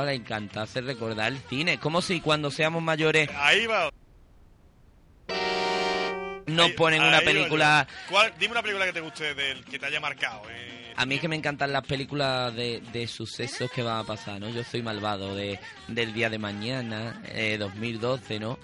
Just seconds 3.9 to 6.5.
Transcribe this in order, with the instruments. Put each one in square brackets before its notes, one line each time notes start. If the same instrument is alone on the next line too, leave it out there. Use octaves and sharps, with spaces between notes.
[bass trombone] F#3 [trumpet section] D#4 A#4 [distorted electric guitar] F#4 E5 [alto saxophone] G4